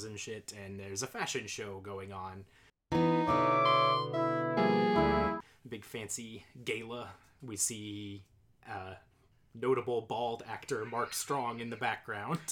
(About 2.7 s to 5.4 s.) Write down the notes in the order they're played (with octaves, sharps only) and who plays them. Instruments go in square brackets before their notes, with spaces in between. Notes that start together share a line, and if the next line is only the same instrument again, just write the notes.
[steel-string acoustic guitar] E3 B3 [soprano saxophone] D#4
[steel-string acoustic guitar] B2 D3 B3 [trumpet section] C#5 E5 D6
[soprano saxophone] C6
[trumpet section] E4 [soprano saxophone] E5
[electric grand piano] F3 G3 A#3 [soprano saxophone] G#4
[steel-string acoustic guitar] D2 D3 [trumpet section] E4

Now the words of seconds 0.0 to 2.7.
and shit, and there's a fashion show going on,